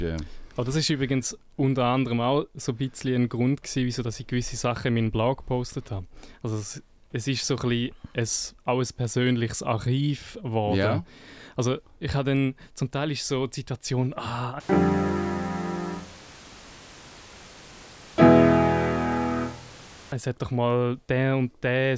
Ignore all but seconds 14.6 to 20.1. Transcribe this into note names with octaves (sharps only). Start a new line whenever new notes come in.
F2 D3 G3
E2 B2 G#3 B3 E4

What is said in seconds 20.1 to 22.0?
es hat doch mal der und der